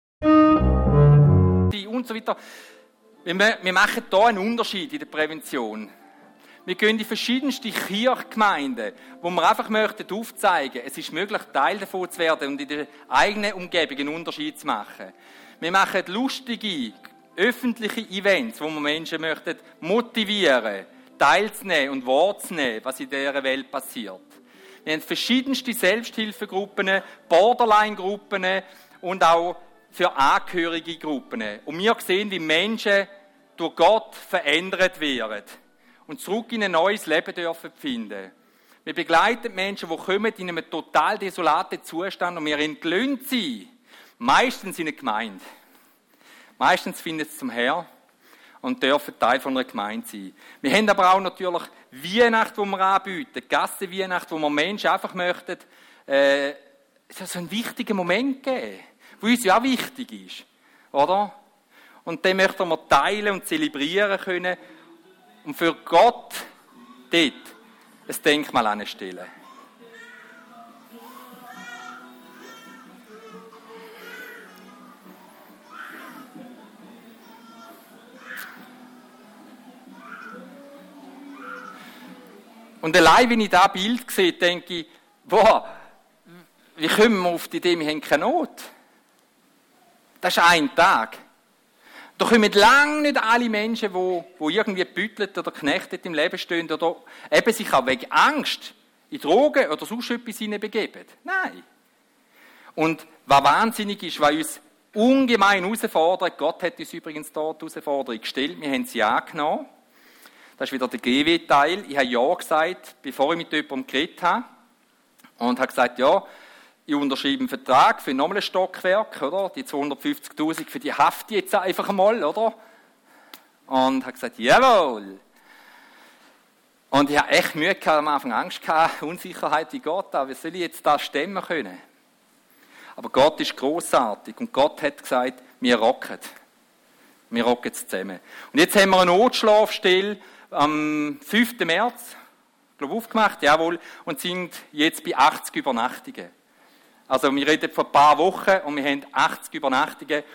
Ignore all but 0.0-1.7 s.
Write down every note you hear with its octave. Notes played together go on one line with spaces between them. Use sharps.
D#4
C2
D3
F#2